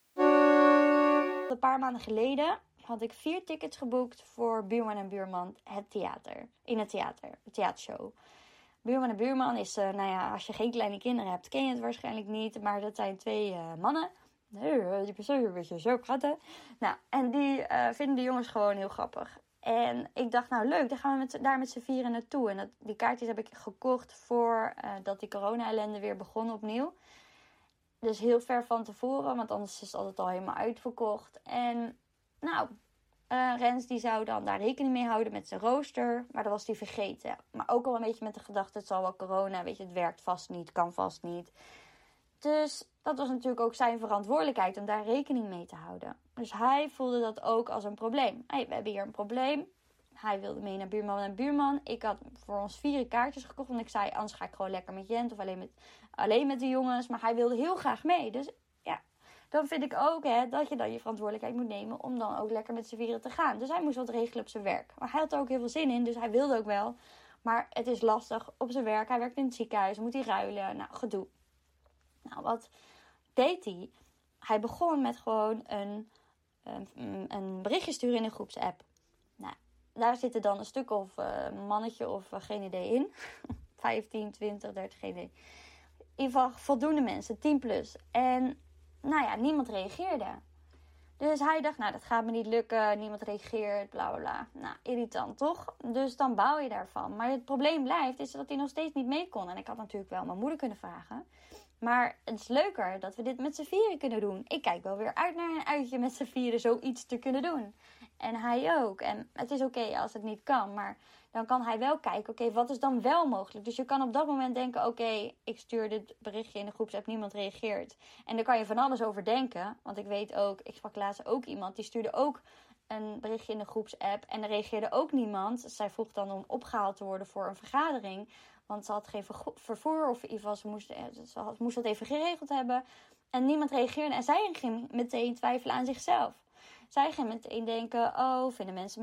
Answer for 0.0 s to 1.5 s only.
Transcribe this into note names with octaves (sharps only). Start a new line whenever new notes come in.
D4 F#4 C#5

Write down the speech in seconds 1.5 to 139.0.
een paar maanden geleden, had ik vier tickets geboekt voor Buurman en Buurman, het theater. In het theater, de theatershow. Buurman en Buurman is, uh, nou ja, als je geen kleine kinderen hebt, ken je het waarschijnlijk niet. Maar dat zijn twee uh, mannen Nee, eh, die persoon een beetje zo praten. Nou, en die uh, vinden de jongens gewoon heel grappig. En ik dacht, nou leuk, dan gaan we met, daar met z'n vieren naartoe. En dat, die kaartjes heb ik gekocht voordat uh, dat die corona-ellende weer begon opnieuw. Dus heel ver van tevoren, want anders is het altijd al helemaal uitverkocht. En nou, uh, Rens die zou dan daar rekening mee houden met zijn rooster. Maar dat was hij vergeten. Maar ook al een beetje met de gedachte, het zal wel corona, weet je, het werkt vast niet, kan vast niet. Dus dat was natuurlijk ook zijn verantwoordelijkheid om daar rekening mee te houden. Dus hij voelde dat ook als een probleem. Hey, we hebben hier een probleem. Hij wilde mee naar buurman en buurman. Ik had voor ons vier kaartjes gekocht. Want ik zei, anders ga ik gewoon lekker met Jent of alleen met, alleen met de jongens. Maar hij wilde heel graag mee. Dus ja, dan vind ik ook hè, dat je dan je verantwoordelijkheid moet nemen om dan ook lekker met z'n vieren te gaan. Dus hij moest wat regelen op zijn werk. Maar hij had er ook heel veel zin in, dus hij wilde ook wel. Maar het is lastig op zijn werk. Hij werkt in het ziekenhuis, moet hij ruilen. Nou, gedoe. Nou, wat deed hij? Hij begon met gewoon een, een, een berichtje sturen in een groepsapp. Nou, daar zitten dan een stuk of uh, mannetje of uh, geen idee in. 15, 20, 30, geen idee. In ieder geval voldoende mensen, 10 plus. En nou ja, niemand reageerde. Dus hij dacht, nou dat gaat me niet lukken, niemand reageert, bla bla bla. Nou, irritant toch? Dus dan bouw je daarvan. Maar het probleem blijft, is dat hij nog steeds niet mee kon. En ik had natuurlijk wel mijn moeder kunnen vragen. Maar het is leuker dat we dit met z'n vieren kunnen doen. Ik kijk wel weer uit naar een uitje met z'n vieren zoiets te kunnen doen. En hij ook. En het is oké als het niet kan. Maar dan kan hij wel kijken, oké, wat is dan wel mogelijk? Dus je kan op dat moment denken, oké, ik stuur dit berichtje in de groepsapp, niemand reageert. En daar kan je van alles over denken. Want ik weet ook, ik sprak laatst ook iemand, die stuurde ook een berichtje in de groepsapp en er reageerde ook niemand. Zij vroeg dan om opgehaald te worden voor een vergadering. Want ze had geen vervoer of in ze moest, eh, moest dat even geregeld hebben. En niemand reageerde en zij ging meteen twijfelen aan zichzelf. Zij ging meteen denken: Oh, vinden mensen